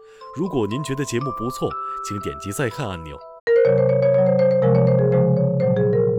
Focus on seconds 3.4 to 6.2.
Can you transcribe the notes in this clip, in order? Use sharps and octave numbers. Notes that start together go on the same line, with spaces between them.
A#4
C5
C3 F#3 C#5
C5
C#5
C#5
C3 F#3 C#5
C5
C5
C5
C3 F3 G#3 A#4
C#5
C5
G#4
C#3 F3 G#3 C5
C#5
A#2 F#3 C5
G#4
A#4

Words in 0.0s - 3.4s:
如果您觉得节目不错，请点击再看按钮。